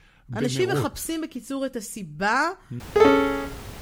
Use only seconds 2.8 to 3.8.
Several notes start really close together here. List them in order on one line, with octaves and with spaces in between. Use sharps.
G#4 A4 C#4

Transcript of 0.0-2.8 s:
אנשים במרוץ. מחפשים בקיצור את הסיבה,